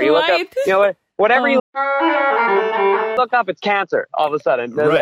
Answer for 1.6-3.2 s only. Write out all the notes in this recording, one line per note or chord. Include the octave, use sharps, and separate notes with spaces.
C#4
E4
D4
C#4
A3
A#3
G3
A3
A3
G3
A#3
A3